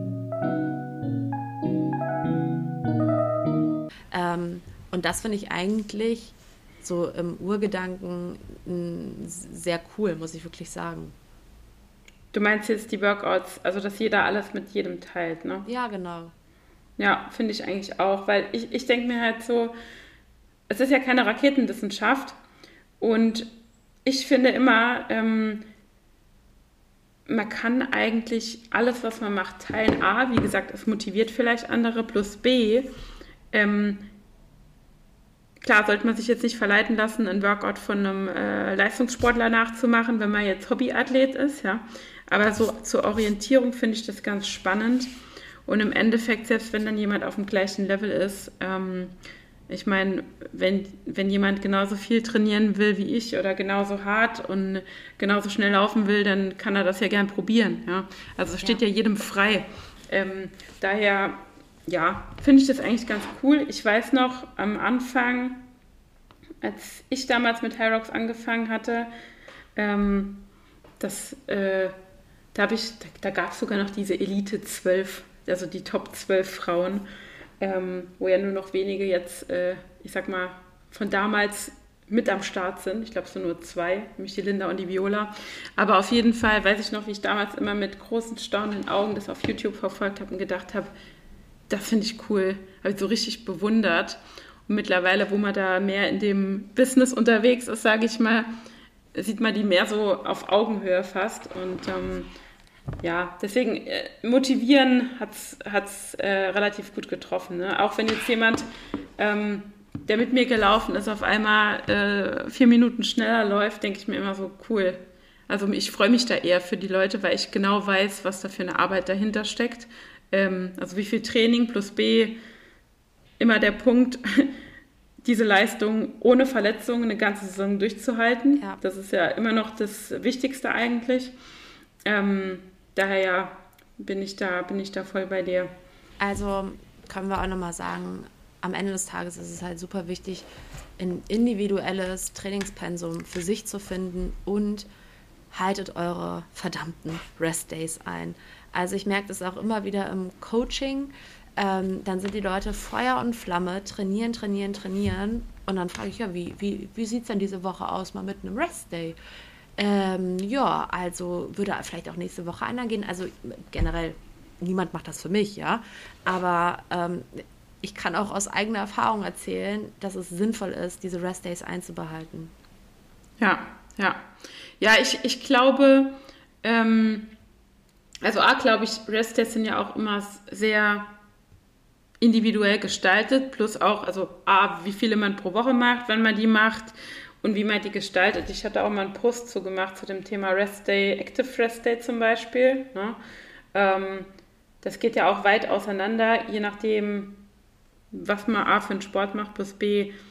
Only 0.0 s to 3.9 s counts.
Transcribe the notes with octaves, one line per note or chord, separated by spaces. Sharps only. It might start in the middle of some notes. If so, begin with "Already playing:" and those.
Already playing: A#2 F#3 C#4 D#5
E5
C#3 F#3 B3 D#4 F#5
A#2 A#3 C#4
G#5
C#3 F#3 B3 D#4
G#5
E5
F#5
C#3 E3 B3
A#2 A#3 D#4 F#5
D#5
E5
D#5
D#3 A#3 D#4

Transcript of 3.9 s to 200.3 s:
Ähm, und das finde ich eigentlich so im Urgedanken sehr cool, muss ich wirklich sagen. Du meinst jetzt die Workouts, also dass jeder alles mit jedem teilt, ne? Ja, genau. Ja, finde ich eigentlich auch, weil ich, ich denke mir halt so, es ist ja keine Raketenwissenschaft und ich finde immer, ähm, man kann eigentlich alles, was man macht, teilen. A, wie gesagt, es motiviert vielleicht andere, plus B, ähm, Klar, sollte man sich jetzt nicht verleiten lassen, einen Workout von einem äh, Leistungssportler nachzumachen, wenn man jetzt Hobbyathlet ist, ja. Aber so zur Orientierung finde ich das ganz spannend. Und im Endeffekt, selbst wenn dann jemand auf dem gleichen Level ist, ähm, ich meine, wenn, wenn jemand genauso viel trainieren will wie ich oder genauso hart und genauso schnell laufen will, dann kann er das ja gern probieren. Ja? Also es steht ja. ja jedem frei. Ähm, daher ja, finde ich das eigentlich ganz cool. Ich weiß noch, am Anfang, als ich damals mit Hyrox angefangen hatte, ähm, das, äh, da, da, da gab es sogar noch diese Elite 12, also die Top 12 Frauen, ähm, wo ja nur noch wenige jetzt, äh, ich sag mal, von damals mit am Start sind. Ich glaube, es sind nur zwei, nämlich die Linda und die Viola. Aber auf jeden Fall weiß ich noch, wie ich damals immer mit großen staunenden Augen das auf YouTube verfolgt habe und gedacht habe, das finde ich cool. Habe ich so richtig bewundert. Und mittlerweile, wo man da mehr in dem Business unterwegs ist, sage ich mal, sieht man die mehr so auf Augenhöhe fast. Und ähm, ja, deswegen äh, motivieren hat es äh, relativ gut getroffen. Ne? Auch wenn jetzt jemand, ähm, der mit mir gelaufen ist, auf einmal äh, vier Minuten schneller läuft, denke ich mir immer so, cool. Also ich freue mich da eher für die Leute, weil ich genau weiß, was da für eine Arbeit dahinter steckt ähm, also wie viel Training plus B, immer der Punkt, diese Leistung ohne Verletzung eine ganze Saison durchzuhalten. Ja. Das ist ja immer noch das Wichtigste eigentlich. Ähm, daher ja, bin ich da, bin ich da voll bei dir. Also können wir auch nochmal sagen, am Ende des Tages ist es halt super wichtig, ein individuelles Trainingspensum für sich zu finden und haltet eure verdammten Rest-Days ein. Also ich merke das auch immer wieder im Coaching. Ähm, dann sind die Leute Feuer und Flamme, trainieren, trainieren, trainieren. Und dann frage ich ja, wie, wie, wie sieht es denn diese Woche aus, mal mit einem Rest-Day? Ähm, ja, also würde vielleicht auch nächste Woche einer gehen. Also generell, niemand macht das für mich, ja. Aber ähm, ich kann auch aus eigener Erfahrung erzählen, dass es sinnvoll ist, diese Rest-Days einzubehalten. Ja, ja. Ja, ich, ich glaube, ähm, also A, glaube ich, Rest-Tests sind ja auch immer sehr individuell gestaltet, plus auch, also A, wie viele man pro Woche macht, wenn man die macht und wie man die gestaltet. Ich hatte auch mal einen Post zu gemacht zu dem Thema Rest Day, Active Rest Day zum Beispiel. Ne? Ähm, das geht ja auch weit auseinander, je nachdem, was man A für einen Sport macht, plus B,